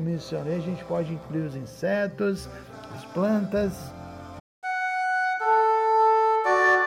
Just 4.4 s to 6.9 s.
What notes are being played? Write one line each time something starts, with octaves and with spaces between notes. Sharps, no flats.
F#5
A4
F#4 D5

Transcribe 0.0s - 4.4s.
mencionei. A gente pode incluir os insetos, as plantas,